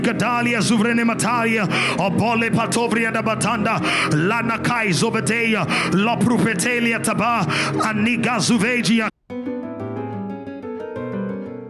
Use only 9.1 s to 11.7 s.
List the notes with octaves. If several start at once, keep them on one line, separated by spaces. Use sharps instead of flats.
B3 C4
B3 D4
A2 E4
A2 G4
C4 G#4
G3
C#4
C#4
B3 A4
D#4 A#4
B2 C5
G3 B4
C#4 A#4
B2 A4